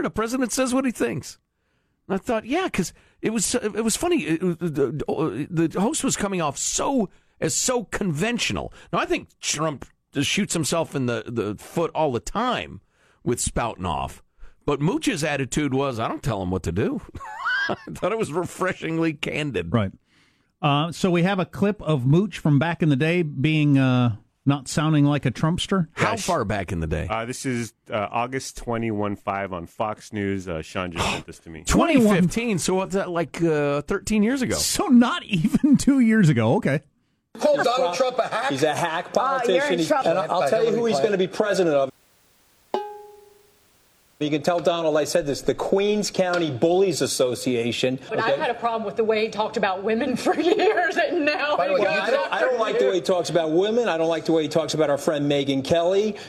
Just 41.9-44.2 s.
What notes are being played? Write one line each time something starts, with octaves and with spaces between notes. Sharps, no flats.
G4 G#4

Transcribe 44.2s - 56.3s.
You can tell Donald I said this the Queens County Bullies Association. But okay? I've had a problem with the way he talked about women for years, and now By the way, I, don't, I don't like the way he talks about women. I don't like the way he talks about our friend Megyn Kelly.